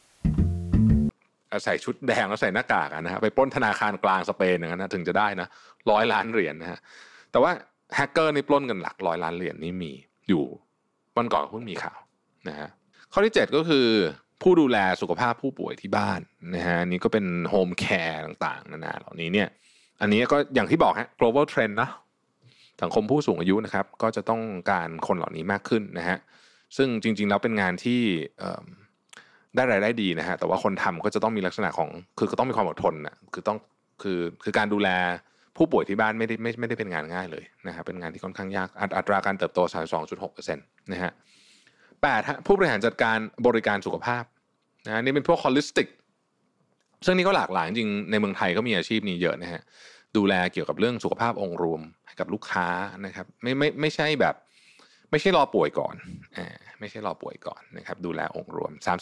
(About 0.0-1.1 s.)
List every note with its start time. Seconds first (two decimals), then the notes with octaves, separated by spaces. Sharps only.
0.25 D#2
0.38 F2
0.73 A2
0.89 D2